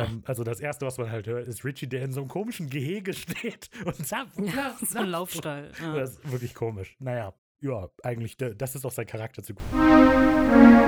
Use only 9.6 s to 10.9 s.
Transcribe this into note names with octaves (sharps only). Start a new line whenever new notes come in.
C4 D#4
A#3 C#4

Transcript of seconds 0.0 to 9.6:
ähm, also das Erste, was man halt hört, ist Richie, der in so einem komischen Gehege steht und Saft, Ja, Saft, so ein. Laufstall. Ja. Das ist wirklich komisch. Naja. Ja, eigentlich, das ist auch sein Charakterzug.